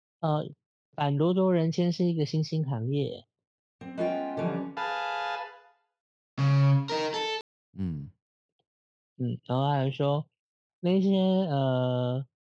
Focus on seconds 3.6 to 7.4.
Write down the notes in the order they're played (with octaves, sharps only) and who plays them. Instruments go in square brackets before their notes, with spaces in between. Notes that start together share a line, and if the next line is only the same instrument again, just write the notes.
[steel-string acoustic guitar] C4
G#3 B3 C#4 F4 F5 G5
D3 E3 F3 G3 B3 C#4
[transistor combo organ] G#4 B4 F5 A5
[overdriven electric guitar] C#3
D#4 A#4
A4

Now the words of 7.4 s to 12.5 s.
嗯嗯，然后还有说那些呃。